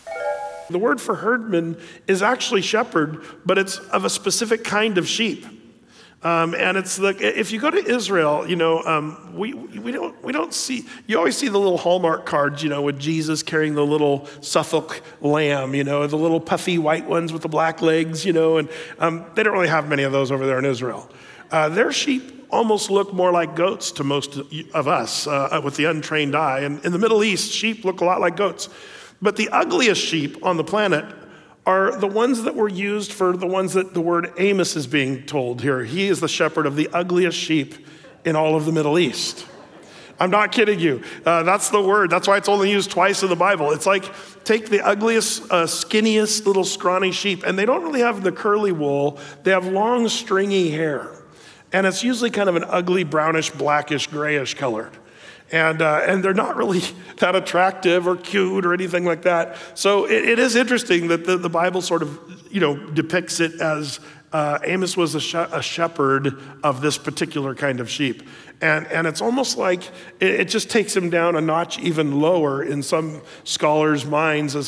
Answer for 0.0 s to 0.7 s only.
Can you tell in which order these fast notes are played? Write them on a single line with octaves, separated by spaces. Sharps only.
E5 G5 B4 D5 G#5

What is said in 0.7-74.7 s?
The word for herdman is actually shepherd, but it's of a specific kind of sheep. Um, and it's like if you go to Israel, you know, um, we, we, don't, we don't see, you always see the little Hallmark cards, you know, with Jesus carrying the little Suffolk lamb, you know, the little puffy white ones with the black legs, you know, and um, they don't really have many of those over there in Israel. Uh, their sheep almost look more like goats to most of us uh, with the untrained eye. And in the Middle East, sheep look a lot like goats. But the ugliest sheep on the planet are the ones that were used for the ones that the word Amos is being told here. He is the shepherd of the ugliest sheep in all of the Middle East. I'm not kidding you. Uh, that's the word. That's why it's only used twice in the Bible. It's like take the ugliest, uh, skinniest little scrawny sheep, and they don't really have the curly wool, they have long, stringy hair. And it's usually kind of an ugly, brownish, blackish, grayish colored. And, uh, and they're not really that attractive or cute or anything like that. So it, it is interesting that the, the Bible sort of, you know, depicts it as uh, Amos was a, a, shepherd of this particular kind of sheep. And, and it's almost like it, it, just takes him down a notch even lower in some scholars' minds as